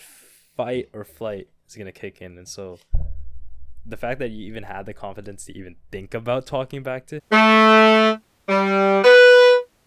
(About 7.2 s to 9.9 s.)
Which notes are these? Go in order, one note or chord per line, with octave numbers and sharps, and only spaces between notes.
A3
G3
B4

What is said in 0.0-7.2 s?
fight or flight is gonna kick in, and so the fact that you even had the confidence to even think about talking back to